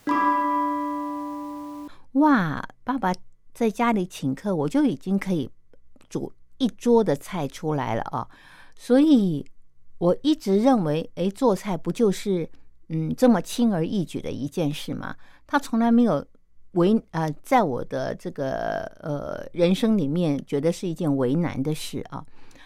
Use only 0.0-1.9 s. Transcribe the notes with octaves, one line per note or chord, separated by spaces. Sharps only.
D4 B5 D6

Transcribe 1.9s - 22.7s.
哇，爸爸在家里请客，我就已经可以煮一桌的菜出来了啊！所以我一直认为，诶，做菜不就是嗯这么轻而易举的一件事吗？他从来没有为呃，在我的这个呃人生里面，觉得是一件为难的事啊。